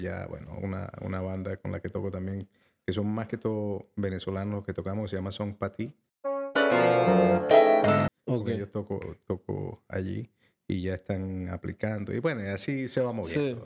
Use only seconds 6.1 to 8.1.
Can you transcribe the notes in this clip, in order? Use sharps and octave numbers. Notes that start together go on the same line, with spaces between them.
C#4
C#3 F#3 A3 C#4 B4 D5
D2 B2 F4 A#4 C5
F#2 A#4
C#3 E3 F3 A3 D#4 D#5 E5 G5
G#2 D3 A4 D#5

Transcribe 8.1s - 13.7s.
Okay. Yo toco, toco allí y ya están aplicando. Y bueno, así se va moviendo.